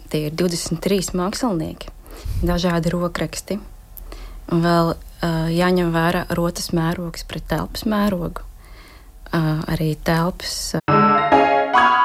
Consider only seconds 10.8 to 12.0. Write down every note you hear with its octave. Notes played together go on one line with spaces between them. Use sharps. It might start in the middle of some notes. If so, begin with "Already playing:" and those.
D3 G#3
F5 A#6
C#4 G#4 D#5 F5 G#5
F#5 B5 C#6 D#6 F6 G#6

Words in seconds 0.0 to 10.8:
Tie ir 23 mākslinieki, dažādi rokraksti. Vēl jāņem vērā rotas mērogs pret telpas mērogu, arī telpas